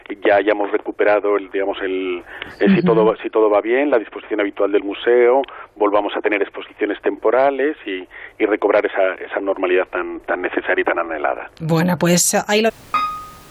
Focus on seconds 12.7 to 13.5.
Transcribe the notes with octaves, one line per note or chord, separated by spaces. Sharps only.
D#6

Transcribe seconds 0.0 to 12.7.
ya hayamos recuperado el digamos el, el si todo va- si todo va bien la disposición habitual del museo volvamos a tener exposiciones temporales y, y recobrar esa, esa normalidad tan tan necesaria y tan anhelada Bueno, pues ahí lo